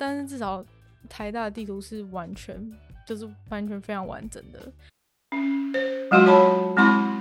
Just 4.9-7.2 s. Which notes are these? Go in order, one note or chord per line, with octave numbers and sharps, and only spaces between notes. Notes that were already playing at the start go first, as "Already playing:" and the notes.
C#4
C5
F#3 G#3 F4 F#4 F5 C6
F4 C#5 A5 B5
G#3 C4 E4 B5 C6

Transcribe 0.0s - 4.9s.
但是至少台大的地图是完全，就是完全非常完整的。